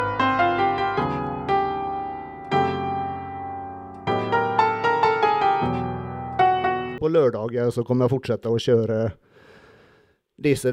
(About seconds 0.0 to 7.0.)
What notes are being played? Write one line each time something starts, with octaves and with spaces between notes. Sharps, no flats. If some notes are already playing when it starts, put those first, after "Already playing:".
Already playing: G#1 G2 A#4 B4
C4 C5
F4 F5
G4 G5
G4 G5
D#2 C#3 F#3 B3 G#4 G#5
G4 G5
F#2 C#3 F#3 A3 C4 G4 G5
A2 F#3 B3 D#4 G4 G5
A#4 A#5
A4 A5
A#4 A#5
A4 A5
G#4 G#5
G4 G5
E2 B2 F#3
F#4 F#5
F#4 F#5